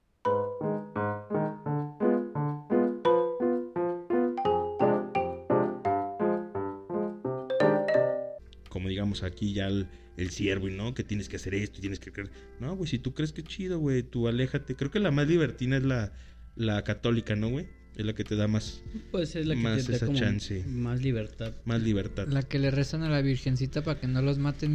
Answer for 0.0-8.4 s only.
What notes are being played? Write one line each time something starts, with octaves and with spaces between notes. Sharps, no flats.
G#2 B4 B5
D#3 G#3
G#2
D#3 G#3
D3
G#3 B3 F4
D3
G#3 B3 F4
F3 B4 B5
B3 F4
F3
B3 F4
G5
F2 G#4 G#5
C3 F3 G#3 D4 G4 G5
F2 G4 G5
C3 F3 G#3 D4
G2 F5
F3 G#3
G2
F3 G#3
C3
C5
D#3 G#3 D4 G4 D5
D#5
C3 D5